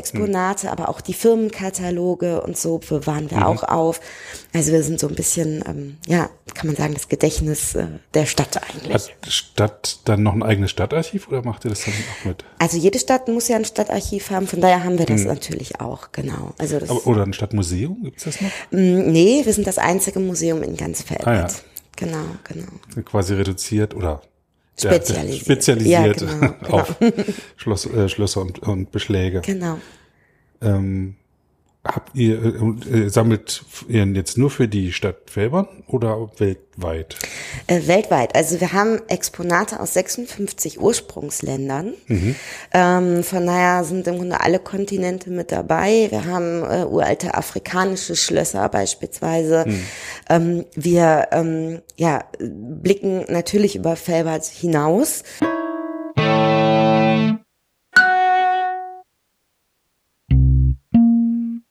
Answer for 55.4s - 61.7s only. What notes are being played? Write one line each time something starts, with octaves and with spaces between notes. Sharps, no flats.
D#4 E4 C#5
A2 D#3 A3
F#4 F#6
C2
A#3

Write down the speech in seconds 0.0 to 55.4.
Exponate, hm. aber auch die Firmenkataloge und so bewahren wir mhm. auch auf. Also also wir sind so ein bisschen, ähm, ja, kann man sagen, das Gedächtnis äh, der Stadt eigentlich. Hat die Stadt dann noch ein eigenes Stadtarchiv oder macht ihr das dann auch mit? Also jede Stadt muss ja ein Stadtarchiv haben, von daher haben wir das hm. natürlich auch, genau. Also das, Aber, oder ein Stadtmuseum, gibt es das noch? Mm, nee, wir sind das einzige Museum in ganz Felbert. Ah, ja. Genau, genau. Quasi reduziert oder spezialisiert, spezialisiert ja, genau, genau. auf Schloss, äh, Schlösser und, und Beschläge. Genau. Ähm, Habt ihr, äh, äh, sammelt ihr jetzt nur für die Stadt Felbern oder weltweit? Äh, weltweit. Also wir haben Exponate aus 56 Ursprungsländern. Mhm. Ähm, von daher sind im Grunde alle Kontinente mit dabei. Wir haben äh, uralte afrikanische Schlösser beispielsweise. Mhm. Ähm, wir ähm, ja, blicken natürlich über Felbert hinaus.